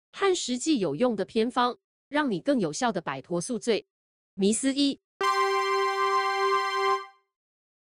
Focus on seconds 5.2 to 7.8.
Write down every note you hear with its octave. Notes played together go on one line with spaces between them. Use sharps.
G4 C6